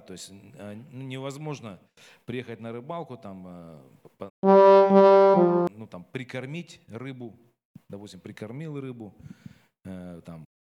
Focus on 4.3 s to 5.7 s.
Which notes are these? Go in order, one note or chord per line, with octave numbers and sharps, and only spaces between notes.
G3
G3
F3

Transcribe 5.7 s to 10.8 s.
ну, там, прикормить рыбу, допустим, прикормил рыбу, там,